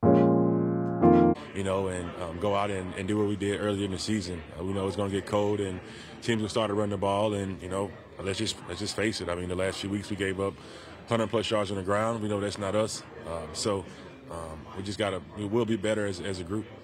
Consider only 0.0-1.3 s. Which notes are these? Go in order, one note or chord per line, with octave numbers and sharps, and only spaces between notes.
A#2 F3 G#3 C#4
F2 D#3 A#3 F4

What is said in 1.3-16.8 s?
you know, and um, go out and, and, do what we did earlier in the season. Uh, we know it's going to get cold and teams will start to run the ball. And, you know, let's just let's just face it. I mean, the last few weeks we gave up 100 plus yards on the ground. We know that's not us. Um, so um, we just got to, we will be better as, as a group.